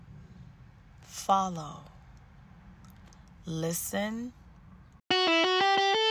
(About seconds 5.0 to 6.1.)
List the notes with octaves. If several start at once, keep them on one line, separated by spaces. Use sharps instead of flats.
F#4
E4
F#4
G4
G4
A4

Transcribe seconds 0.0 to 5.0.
follow. Listen,